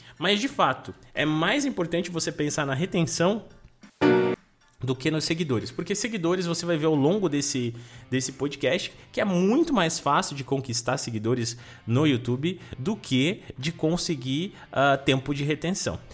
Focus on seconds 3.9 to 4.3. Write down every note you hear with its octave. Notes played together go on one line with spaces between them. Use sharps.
B2 F#3 A#3 D4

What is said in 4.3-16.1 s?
do que nos seguidores. Porque seguidores você vai ver ao longo desse, desse podcast que é muito mais fácil de conquistar seguidores no YouTube do que de conseguir uh, tempo de retenção.